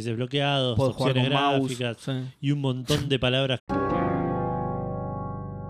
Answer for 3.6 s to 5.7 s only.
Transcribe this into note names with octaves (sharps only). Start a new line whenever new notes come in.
C2 G2 C#4 G4
G1 B2 F3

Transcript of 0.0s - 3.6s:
desbloqueados, Puedo opciones mouse. gráficas Sí. y un montón de palabras